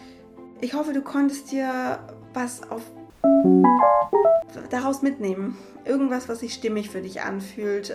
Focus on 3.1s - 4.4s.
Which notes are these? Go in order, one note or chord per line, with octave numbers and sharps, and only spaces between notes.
C#4 E5
F#3 C#4 F#4
B3 G#5 B5
D5 F5 G#5 A5 C6
G4 G#4 A#5
E5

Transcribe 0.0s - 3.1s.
ich hoffe, du konntest dir was auf,